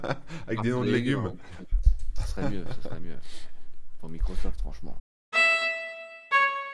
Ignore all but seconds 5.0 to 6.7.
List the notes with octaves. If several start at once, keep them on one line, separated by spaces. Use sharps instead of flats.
E5
C#5